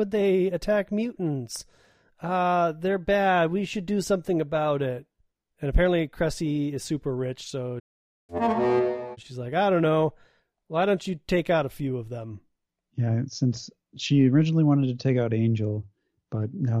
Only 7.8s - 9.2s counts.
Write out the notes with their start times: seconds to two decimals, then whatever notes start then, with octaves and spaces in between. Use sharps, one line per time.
8.32 F2
8.39 A#3
8.47 A3
8.55 B2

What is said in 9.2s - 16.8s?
she's like, I don't know. Why don't you take out a few of them? Yeah, since she originally wanted to take out Angel, but now